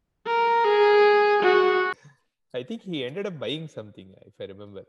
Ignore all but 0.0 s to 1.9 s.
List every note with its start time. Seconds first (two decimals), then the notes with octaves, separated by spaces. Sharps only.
0.27 A#4
0.65 G#4
1.42 F#4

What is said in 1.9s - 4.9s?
I think he ended up buying something if i remember.